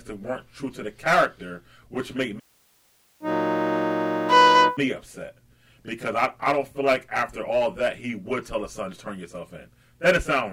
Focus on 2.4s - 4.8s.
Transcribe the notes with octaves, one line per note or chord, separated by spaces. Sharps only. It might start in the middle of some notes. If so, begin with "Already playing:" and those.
A#2 F#3 D#4
B4